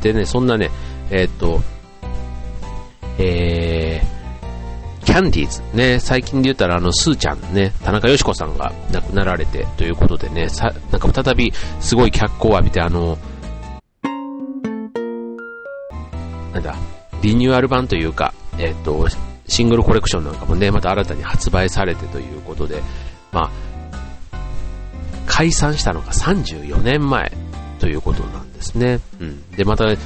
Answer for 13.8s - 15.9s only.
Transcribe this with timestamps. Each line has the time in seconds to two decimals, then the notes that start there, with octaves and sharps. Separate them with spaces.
14.04 C#4 C5 A#5
14.40 C4
14.64 A3 A4
14.96 A#3 F4 A#4
15.39 F6
15.65 C#5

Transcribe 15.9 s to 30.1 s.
なんだ、リニューアル版というか、えっ、と、シングルコレクションなんかもね、また新たに発売されてということで、まあ、解散したのが34年前 ということなんですね。うん。で、また、